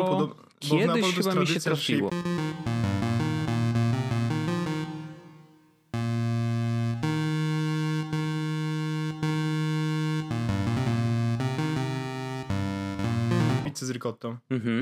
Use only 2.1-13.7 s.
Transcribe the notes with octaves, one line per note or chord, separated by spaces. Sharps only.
F3
F3
D#3
A#2
G2
A#2
D#3
A#2
A#2
C3
A#2
D#3
F3
D#3
A#2
D#3
D#3
D#3
A#2
G2
A#2
C3
A#2
C3
D#3
C3
G2
G2
A#2
F3
D#3
C3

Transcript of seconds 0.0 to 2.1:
Podob... Kiedyś chyba mi się trafiło.